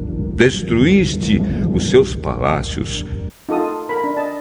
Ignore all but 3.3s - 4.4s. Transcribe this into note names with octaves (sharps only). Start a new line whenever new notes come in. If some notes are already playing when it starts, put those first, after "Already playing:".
D#4 F4 A4 D#6
A#4 B5
D4
D#5 A5